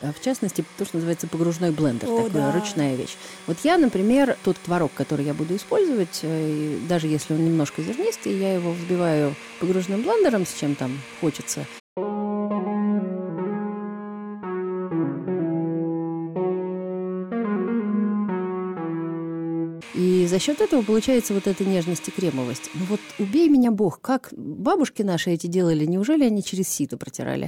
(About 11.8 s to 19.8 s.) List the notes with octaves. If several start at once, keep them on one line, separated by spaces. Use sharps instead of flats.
F#3
G#3
G#3
F#3
G#3
F#3
E3
F#3
G#3
F#3
E3
C#3
F#3
E3
F#3
A#3
G#3
F#3
A#3
G#3
F#3
E3